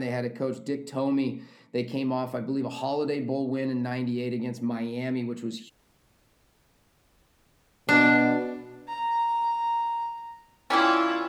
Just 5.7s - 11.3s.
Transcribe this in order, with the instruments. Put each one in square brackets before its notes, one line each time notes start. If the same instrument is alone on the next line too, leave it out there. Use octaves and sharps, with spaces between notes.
[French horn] B2 [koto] D4
[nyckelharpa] A#5
[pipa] E3 G3 C#4 [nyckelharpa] E4 F4